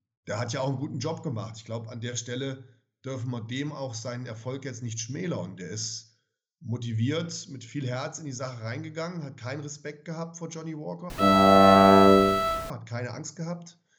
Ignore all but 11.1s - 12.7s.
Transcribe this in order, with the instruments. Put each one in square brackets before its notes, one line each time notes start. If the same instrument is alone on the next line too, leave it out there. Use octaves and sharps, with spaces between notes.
[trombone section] G2 [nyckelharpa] E5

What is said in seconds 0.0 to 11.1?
der hat ja auch einen guten Job gemacht. Ich glaube, an der Stelle dürfen wir dem auch seinen Erfolg jetzt nicht schmälern. Der ist motiviert, mit viel Herz in die Sache reingegangen, hat keinen Respekt gehabt vor Johnny Walker,